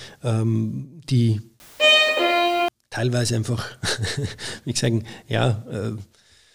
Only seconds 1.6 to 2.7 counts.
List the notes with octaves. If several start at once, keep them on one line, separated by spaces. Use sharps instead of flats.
D#5
F4